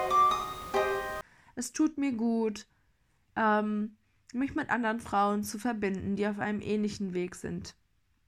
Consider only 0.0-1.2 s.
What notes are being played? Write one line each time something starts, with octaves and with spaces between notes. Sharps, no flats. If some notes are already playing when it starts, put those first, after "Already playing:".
Already playing: F#4 C5 D#5
D6
D#6
G4 C5 D#5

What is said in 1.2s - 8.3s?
Es tut mir gut, ähm, mich mit anderen Frauen zu verbinden, die auf einem ähnlichen Weg sind.